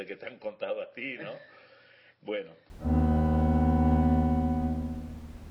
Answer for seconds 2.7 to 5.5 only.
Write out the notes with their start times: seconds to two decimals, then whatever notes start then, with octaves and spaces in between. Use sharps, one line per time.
2.82 D#2 B3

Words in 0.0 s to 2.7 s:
que te han contado a ti no bueno